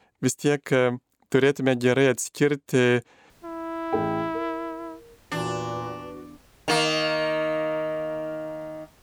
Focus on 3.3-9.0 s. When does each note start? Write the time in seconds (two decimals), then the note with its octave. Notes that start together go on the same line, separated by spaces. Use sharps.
3.45 E4
3.93 A1 G#4 G5
4.34 A#4
5.32 E2 A#2 D4 F#4 B4
6.68 D#3 A#3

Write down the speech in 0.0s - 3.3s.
vis tiek turėtume gerai atskirti